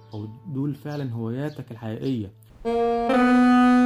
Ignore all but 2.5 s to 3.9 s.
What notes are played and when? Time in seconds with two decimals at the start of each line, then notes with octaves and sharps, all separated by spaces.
2.65 A#3
3.09 C4
3.13 B3